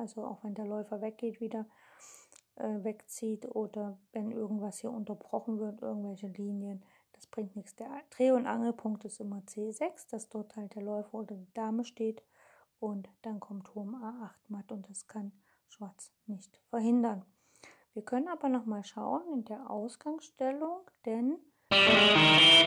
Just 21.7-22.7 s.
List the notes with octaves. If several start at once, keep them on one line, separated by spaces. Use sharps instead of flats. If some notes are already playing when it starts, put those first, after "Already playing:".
G3
A3
G#3
D#3
E3